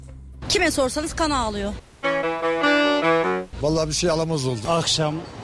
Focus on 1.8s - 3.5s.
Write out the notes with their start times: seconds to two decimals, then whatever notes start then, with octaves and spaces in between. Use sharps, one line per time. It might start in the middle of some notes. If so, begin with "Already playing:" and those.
2.03 E3 C#4
2.23 E3
2.42 E3
2.62 E3 D4
2.82 F#2
3.02 E3
3.23 F#2